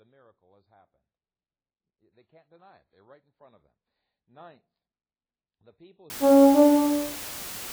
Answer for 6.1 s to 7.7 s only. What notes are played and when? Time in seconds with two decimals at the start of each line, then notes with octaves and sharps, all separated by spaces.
6.22 C#4
6.55 D4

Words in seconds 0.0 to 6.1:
a miracle has happened. They can't deny it. They're right in front of them. Ninth, the people